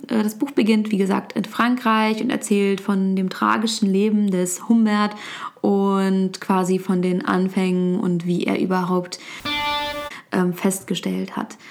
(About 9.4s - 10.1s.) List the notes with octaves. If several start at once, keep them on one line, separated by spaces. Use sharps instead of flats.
D4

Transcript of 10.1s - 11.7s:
ähm, festgestellt hat,